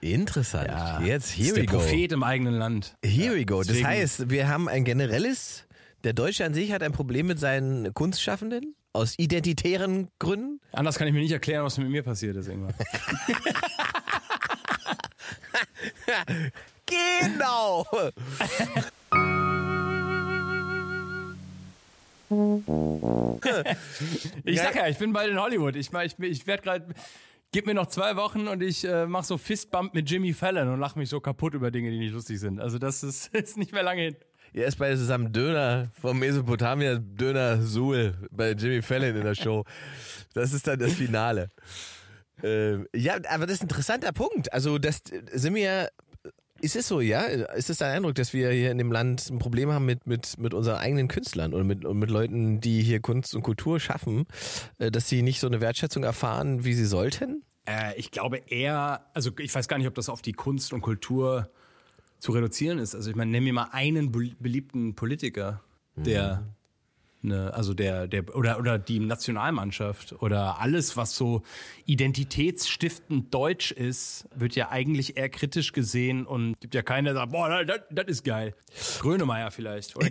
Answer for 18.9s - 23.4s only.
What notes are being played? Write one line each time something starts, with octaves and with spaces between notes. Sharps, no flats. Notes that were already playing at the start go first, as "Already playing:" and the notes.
F#2 D3 F#4 C#6 D#6 F6 C#7
G#3
D#2
A#1